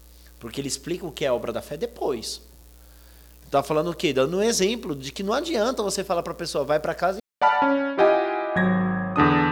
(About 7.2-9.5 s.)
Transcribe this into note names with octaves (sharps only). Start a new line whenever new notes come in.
D5 F#5 A5 B5 F6
C#4
E4 F4 G4 D#5 F#5 G#5
G#1 F#3 G#6 A#6
E2 D3 D4 D#6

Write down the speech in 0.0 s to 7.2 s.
Porque ele explica o que é a obra da fé depois. Está falando o quê? Dando um exemplo de que não adianta você falar para a pessoa, vai para casa